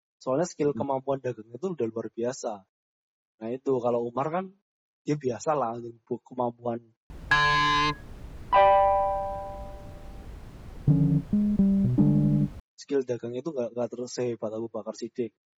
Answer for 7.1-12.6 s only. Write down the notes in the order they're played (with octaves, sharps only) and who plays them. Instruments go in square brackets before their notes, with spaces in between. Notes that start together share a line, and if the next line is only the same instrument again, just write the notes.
[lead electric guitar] D3 [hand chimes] G#6
[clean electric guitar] D5 G5 B5
[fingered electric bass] D3 D#3 F3 C#4
G#3
G3
B2
D3 G3 G#3 D4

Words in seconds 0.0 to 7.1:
Soalnya skill Hmm. kemampuan dagangnya itu udah luar biasa. Nah itu kalau Umar kan dia biasa lah kemampuan